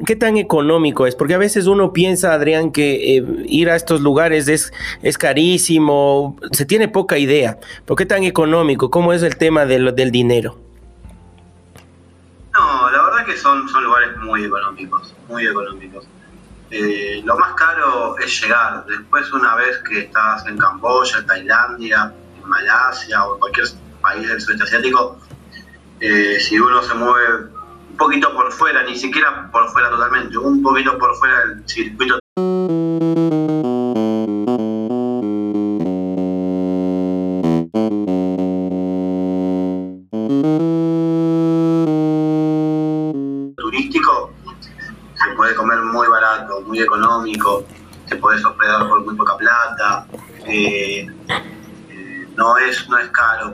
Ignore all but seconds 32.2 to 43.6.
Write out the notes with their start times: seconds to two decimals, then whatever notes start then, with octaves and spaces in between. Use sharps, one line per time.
32.37 F#3
32.68 E3
33.00 E3
33.16 E3
33.31 D#3
33.48 D#3
33.63 B2
33.95 A2
34.27 G#2
34.47 B2
34.58 A2
34.90 B2
35.22 G#2
35.54 G#2
35.79 E2
35.85 F#2
36.17 F#2
37.43 E2
37.74 A2
37.91 G#2
38.07 F#2
38.38 F#2
38.70 F#2
40.13 A2
40.29 C#3
40.43 D#3
40.59 E3
41.86 D#3
43.13 C#3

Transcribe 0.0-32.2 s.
¿Qué tan económico es? Porque a veces uno piensa, Adrián, que eh, ir a estos lugares es, es carísimo, se tiene poca idea. ¿Por qué tan económico? ¿Cómo es el tema del dinero? Que son, son lugares muy económicos, muy económicos. Eh, lo más caro es llegar. Después, una vez que estás en Camboya, Tailandia, Malasia o cualquier país del sudeste asiático, eh, si uno se mueve un poquito por fuera, ni siquiera por fuera totalmente, un poquito por fuera del circuito